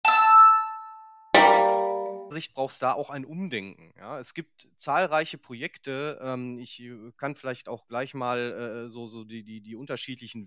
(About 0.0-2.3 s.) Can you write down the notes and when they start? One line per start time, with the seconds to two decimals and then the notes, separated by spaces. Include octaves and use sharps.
0.05 A5 E6
1.34 G3 A#3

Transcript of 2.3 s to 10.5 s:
Sicht braucht es da auch ein Umdenken. Ja. Es gibt zahlreiche Projekte. Ähm, ich äh, kann vielleicht auch gleich mal äh, so, so die, die, die unterschiedlichen